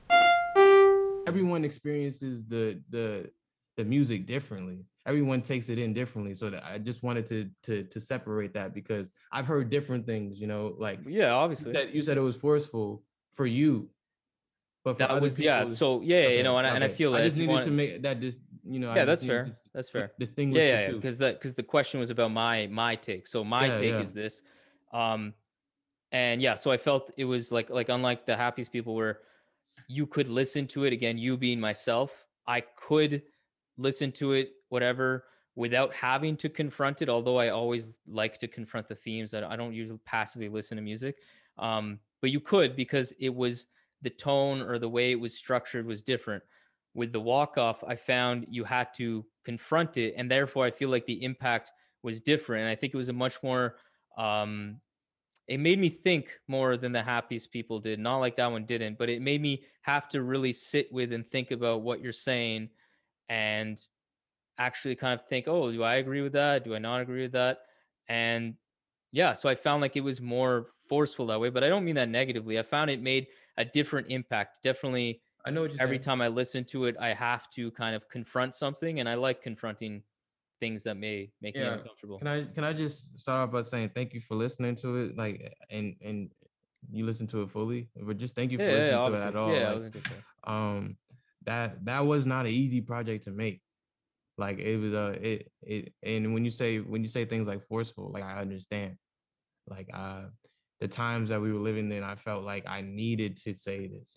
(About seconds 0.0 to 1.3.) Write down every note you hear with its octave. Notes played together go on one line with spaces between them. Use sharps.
F5
G4